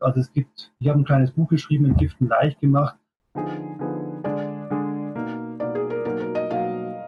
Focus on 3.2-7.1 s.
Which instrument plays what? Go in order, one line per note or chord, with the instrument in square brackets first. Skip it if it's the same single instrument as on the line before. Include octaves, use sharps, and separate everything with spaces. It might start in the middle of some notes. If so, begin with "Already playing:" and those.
[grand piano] D3 F3 B3 D#4 G#4
D3 F3 B3 D#4 G#4
[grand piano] D3 G#3 D4 G#4 [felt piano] D5
[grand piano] D3 G#3 D4 G#4
B2 A#3 D#4
[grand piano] B2 A#3 D#4 [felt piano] D5
[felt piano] G#4
A#4
[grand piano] B2 F#3 A#3 D#4 [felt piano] A#4
[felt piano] A#4
D#5
[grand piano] B2 F#3 A#3 D#4 [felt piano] F5